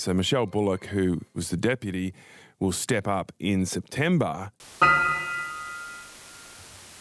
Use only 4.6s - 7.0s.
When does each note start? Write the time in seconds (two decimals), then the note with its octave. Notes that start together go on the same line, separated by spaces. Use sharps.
4.82 D#6 F6 B6 D#7